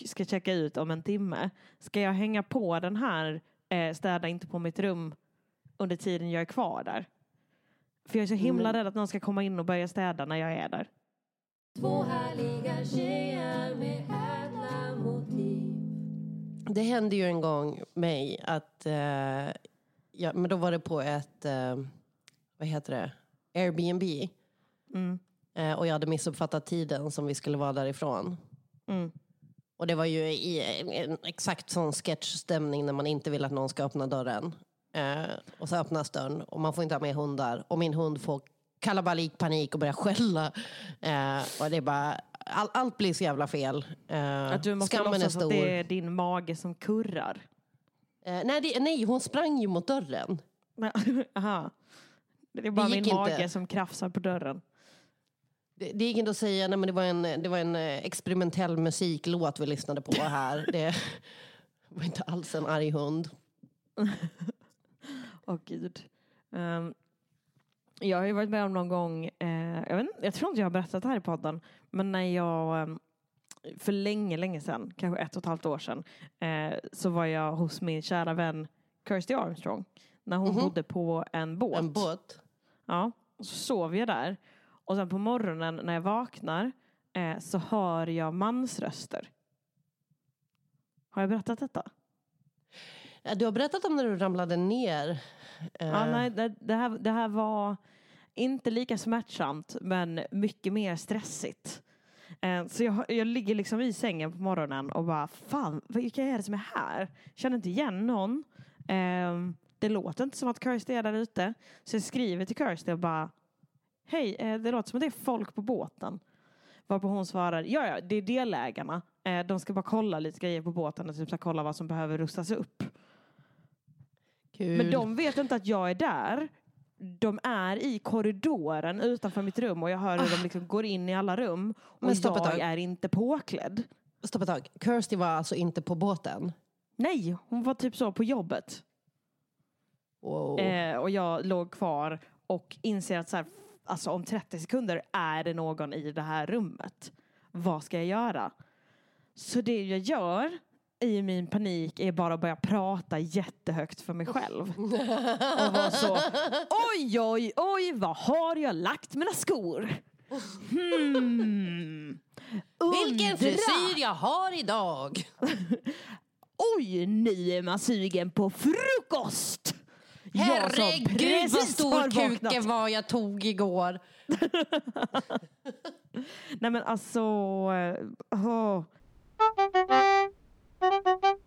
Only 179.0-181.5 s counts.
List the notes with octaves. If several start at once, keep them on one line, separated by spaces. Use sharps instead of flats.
A4
G4
F#4
C4 G4
F#4
G4
F#4
G4